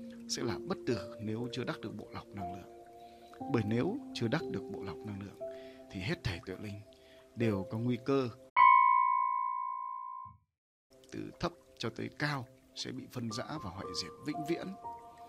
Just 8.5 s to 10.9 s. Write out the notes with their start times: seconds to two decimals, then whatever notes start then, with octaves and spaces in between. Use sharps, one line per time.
8.57 B5 C6 C#7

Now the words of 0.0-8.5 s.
sẽ là bất tử nếu chưa đắc được bộ lọc năng lượng. Bởi nếu chưa đắc được bộ lọc năng lượng thì hết thể tuệ linh đều có nguy cơ